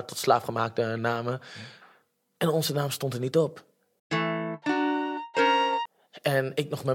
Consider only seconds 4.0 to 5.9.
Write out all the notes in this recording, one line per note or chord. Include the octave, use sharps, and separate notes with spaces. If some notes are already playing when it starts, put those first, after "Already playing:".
E3 A3
D4 F#4 A#5
C#4 A#4 C5 A#5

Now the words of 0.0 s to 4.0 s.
tot slaafgemaakte namen. En onze naam stond er niet op.